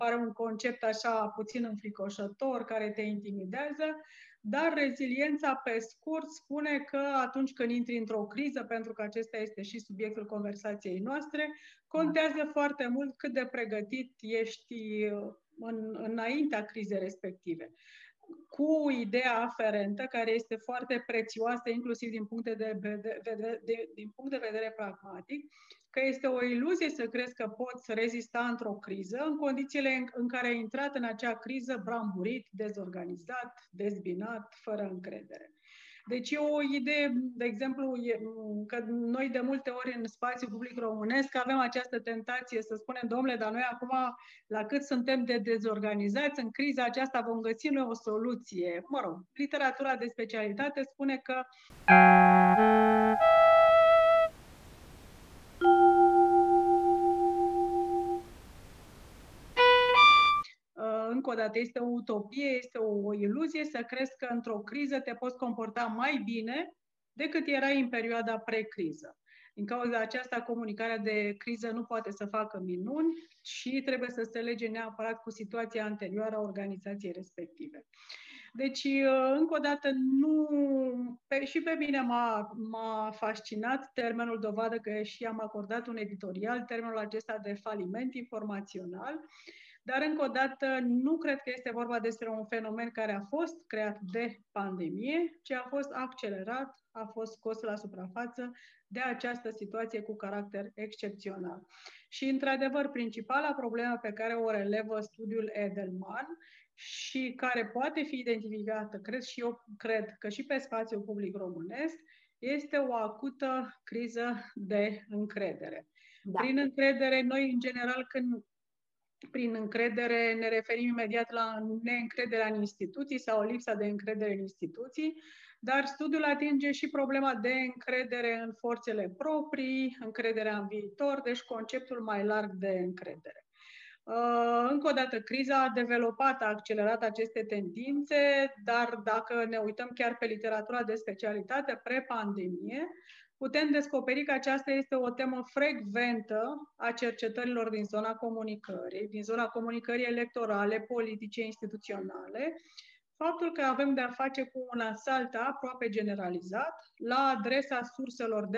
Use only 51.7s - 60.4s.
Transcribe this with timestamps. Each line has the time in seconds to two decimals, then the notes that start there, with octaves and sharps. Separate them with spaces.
51.88 F#3 F5 G5 G#5
52.57 A3
53.19 E5
55.61 F4 G5
59.57 B4
59.96 D6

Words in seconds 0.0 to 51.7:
Pare un concept așa puțin înfricoșător, care te intimidează, dar reziliența, pe scurt, spune că atunci când intri într-o criză, pentru că acesta este și subiectul conversației noastre, contează foarte mult cât de pregătit ești uh, în, înaintea crizei respective cu ideea aferentă, care este foarte prețioasă, inclusiv din punct de, vedere, de, de, din punct de vedere pragmatic, că este o iluzie să crezi că poți rezista într-o criză în condițiile în, în care ai intrat în acea criză bramburit, dezorganizat, dezbinat, fără încredere. Deci e o idee, de exemplu, e, că noi de multe ori în spațiul public românesc avem această tentație să spunem, domnule, dar noi acum, la cât suntem de dezorganizați, în criza aceasta vom găsi noi o soluție. Mă rog, literatura de specialitate spune că